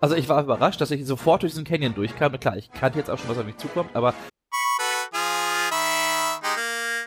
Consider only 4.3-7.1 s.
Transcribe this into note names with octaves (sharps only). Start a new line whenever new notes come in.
B5 C#6
F#4 A4 B4
F3 F4 G#4
D#3 E5 B5
G#3 D#4 G4
A#3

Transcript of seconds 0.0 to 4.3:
Also ich war überrascht, dass ich sofort durch diesen Canyon durchkam. Klar, ich kannte jetzt auch schon, was auf mich zukommt, aber